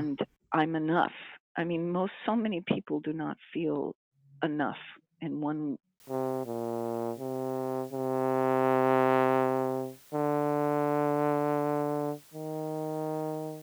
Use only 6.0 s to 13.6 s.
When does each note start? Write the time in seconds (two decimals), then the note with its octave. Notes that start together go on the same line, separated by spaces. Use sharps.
6.09 C3
6.46 A#2
7.19 C3
7.93 C3
10.14 D3
12.34 D#3